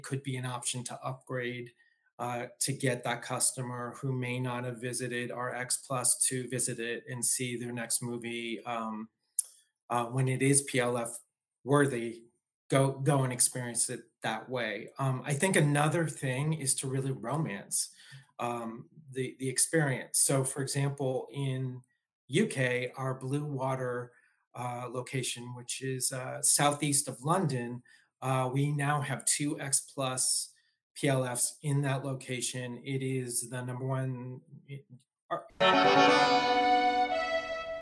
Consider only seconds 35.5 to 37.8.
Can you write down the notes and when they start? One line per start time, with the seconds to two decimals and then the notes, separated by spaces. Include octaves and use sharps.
35.60 F#3 A3
35.72 A3 C#4 F#5
35.84 G3 B3
35.96 A3 C#4
36.07 B3 D4
36.19 F#5
37.12 E5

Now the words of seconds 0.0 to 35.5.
could be an option to upgrade uh, to get that customer who may not have visited our X Plus to visit it and see their next movie um, uh, when it is PLF worthy. Go go and experience it that way. Um, I think another thing is to really romance um, the the experience. So, for example, in UK, our Bluewater uh, location, which is uh, southeast of London, uh, we now have two X Plus PLFs in that location. It is the number one.